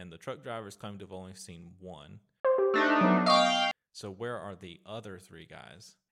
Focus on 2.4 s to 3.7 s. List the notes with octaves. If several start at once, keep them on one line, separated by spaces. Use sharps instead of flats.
C5
G4
A3 D4 D#4
F#3 B3
D#5 F5 G5 C#6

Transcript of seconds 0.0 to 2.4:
and the truck drivers claim to have only seen one.